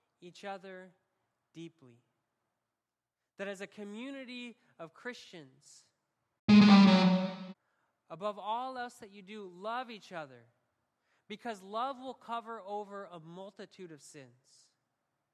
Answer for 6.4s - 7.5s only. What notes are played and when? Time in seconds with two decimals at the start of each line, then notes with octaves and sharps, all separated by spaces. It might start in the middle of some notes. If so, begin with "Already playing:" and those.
6.49 G#3
6.61 G#3
6.69 G3
6.87 F#3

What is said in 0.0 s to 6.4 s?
each other deeply. That as a community of Christians,